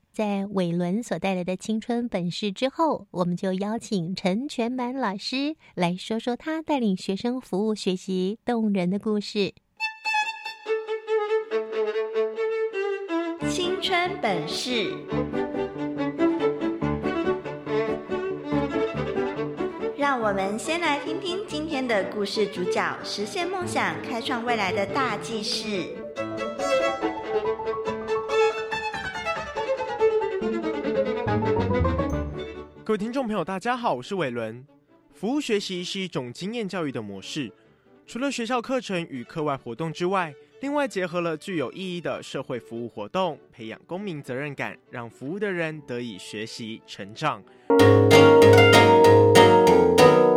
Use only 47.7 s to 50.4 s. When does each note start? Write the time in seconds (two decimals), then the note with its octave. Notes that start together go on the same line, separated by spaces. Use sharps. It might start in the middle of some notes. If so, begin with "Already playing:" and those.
Already playing: A#3 C#4 A#4
47.79 G#2 F#4
48.11 D#3 A#3 C#4 F5
48.42 G#2
48.53 F5 F#5
48.73 F#3 A#3 D#4 D#5
49.04 G#2
49.35 F#3 A#3 D#4
49.67 F2
49.98 D#3 F#3 B3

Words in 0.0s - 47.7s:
在伟伦所带来的青春本事之后，我们就邀请陈全满老师来说说他带领学生服务学习动人的故事。春本事，让我们先来听听今天的故事主角实现梦想、开创未来的大记事。各位听众朋友，大家好，我是伟伦。服务学习是一种经验教育的模式，除了学校课程与课外活动之外。另外，结合了具有意义的社会服务活动，培养公民责任感，让服务的人得以学习成长。